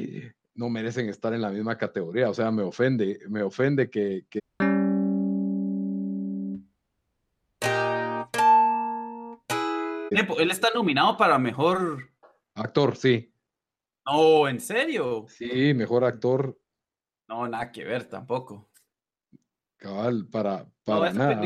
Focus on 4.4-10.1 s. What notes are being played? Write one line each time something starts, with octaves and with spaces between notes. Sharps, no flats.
G3 C#4
A#2 D#4 G4
A#3 A5
E4 G#4 B4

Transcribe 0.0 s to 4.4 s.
no merecen estar en la misma categoría. O sea, me ofende, me ofende que, que...